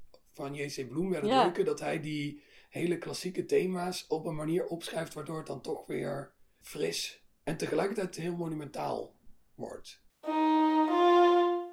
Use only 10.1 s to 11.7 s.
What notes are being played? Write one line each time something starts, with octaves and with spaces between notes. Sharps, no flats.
D#4
F4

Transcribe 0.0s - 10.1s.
van J.C. Bloem wel het Ja. leuke dat hij die hele klassieke thema's op een manier opschrijft waardoor het dan toch weer fris en tegelijkertijd heel monumentaal wordt.